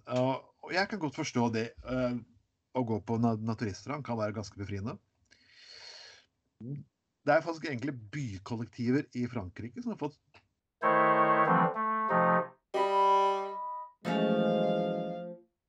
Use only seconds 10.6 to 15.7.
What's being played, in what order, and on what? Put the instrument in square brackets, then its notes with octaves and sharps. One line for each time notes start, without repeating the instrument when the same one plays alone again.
[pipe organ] D#3 A3 E4 C5 C#5
D3 E3 F3 G3 A3 C4
A3
C3 F3 A3 D#4
[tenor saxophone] G3 [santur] D#5 B5
[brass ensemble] F#1 E3 G#3 [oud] F3 A3 C#4 [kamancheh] F5